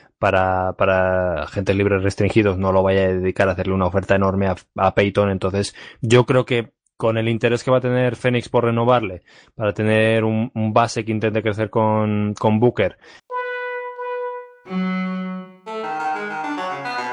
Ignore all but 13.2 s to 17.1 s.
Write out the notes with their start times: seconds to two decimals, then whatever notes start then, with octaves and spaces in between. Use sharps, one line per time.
13.30 B4
13.97 B4
14.67 F#3
15.66 A3
15.83 D#3
15.99 D#3
16.15 G#3
16.30 D#3
16.44 D4
16.57 F#3
16.70 C#3
16.85 B3
16.98 B2